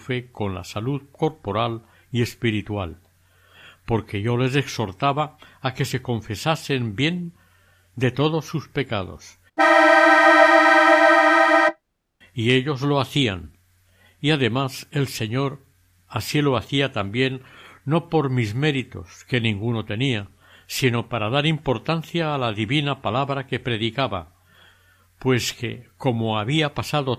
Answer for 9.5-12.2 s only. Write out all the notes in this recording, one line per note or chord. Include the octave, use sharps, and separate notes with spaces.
D#4 E4 D#5 E5 G5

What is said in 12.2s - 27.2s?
y ellos lo hacían, y además el Señor así lo hacía también no por mis méritos, que ninguno tenía, sino para dar importancia a la divina palabra que predicaba, pues que, como había pasado